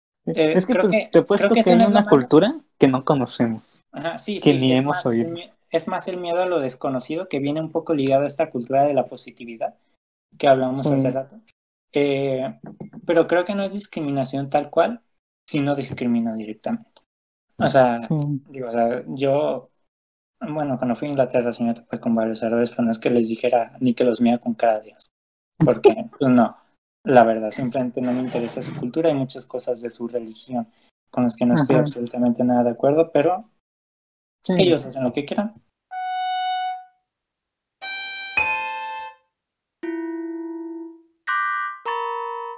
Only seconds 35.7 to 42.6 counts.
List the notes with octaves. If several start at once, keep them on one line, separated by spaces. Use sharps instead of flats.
F#5
G5
C5 A5 D#7
E4 F4
C6 D6 F#6 G6 A#6 B6
A#4 A#5 B5 C#6 A6